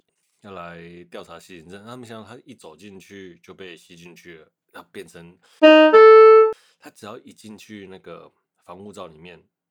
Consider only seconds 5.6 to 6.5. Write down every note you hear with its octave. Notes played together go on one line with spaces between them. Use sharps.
D#4
A4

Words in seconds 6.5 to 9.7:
他只要一进去那个防护罩里面